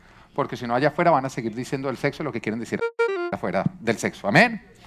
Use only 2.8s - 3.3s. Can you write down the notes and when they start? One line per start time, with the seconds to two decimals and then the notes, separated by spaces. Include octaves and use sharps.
2.81 A#4
2.99 A#4
3.08 G4
3.16 F4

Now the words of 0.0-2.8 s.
porque si no allá afuera van a seguir diciendo del sexo lo que quieren decir